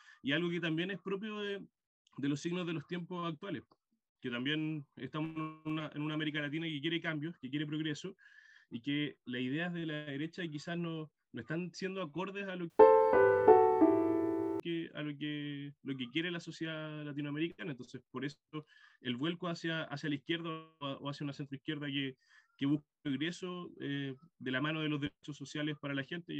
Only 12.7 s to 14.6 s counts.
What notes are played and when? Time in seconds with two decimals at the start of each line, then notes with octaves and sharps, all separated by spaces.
12.79 A4 C5
13.13 G4 B4
13.47 F#4 A4
13.81 E4 G4